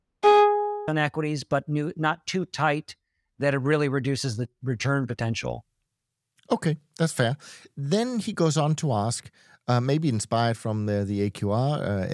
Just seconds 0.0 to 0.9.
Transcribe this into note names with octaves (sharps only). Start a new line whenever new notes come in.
G#4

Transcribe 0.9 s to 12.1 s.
on equities, but new, not too tight that it really reduces the return potential. Okay, that's fair. Then he goes on to ask, uh, maybe inspired from the, the AQR uh,